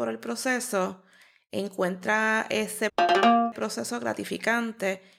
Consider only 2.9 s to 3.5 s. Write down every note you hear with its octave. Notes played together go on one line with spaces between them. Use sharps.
F3
F3
G3
A#3